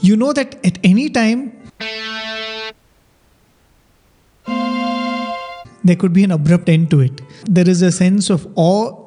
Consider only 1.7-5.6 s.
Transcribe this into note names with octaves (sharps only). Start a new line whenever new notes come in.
A3
A3 B3 C5 F5